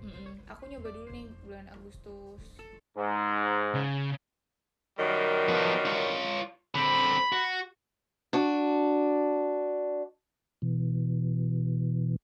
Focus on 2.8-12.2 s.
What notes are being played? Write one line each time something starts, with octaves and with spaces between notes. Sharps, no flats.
G#2
C#3
F#2 D#3 G3
F3 B3
F4 C#5
D3 C4 B5
F#4
D4 F#4
B2 E3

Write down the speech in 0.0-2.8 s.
Mm-mm. aku nyoba dulu nih bulan Agustus